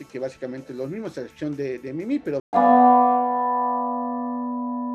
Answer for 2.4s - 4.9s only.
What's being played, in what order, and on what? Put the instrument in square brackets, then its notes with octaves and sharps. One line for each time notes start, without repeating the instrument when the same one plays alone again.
[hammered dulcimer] B3 D5 F5 G#5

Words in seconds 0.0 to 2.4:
que básicamente los mismos, a excepción de, Mimi, pero